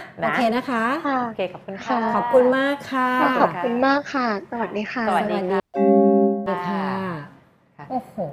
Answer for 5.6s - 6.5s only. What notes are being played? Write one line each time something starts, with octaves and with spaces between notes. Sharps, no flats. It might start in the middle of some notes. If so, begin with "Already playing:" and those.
G3 G#3 C#4 G4 C#5 F5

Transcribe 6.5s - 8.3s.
ค่ะค่ะโอ้โห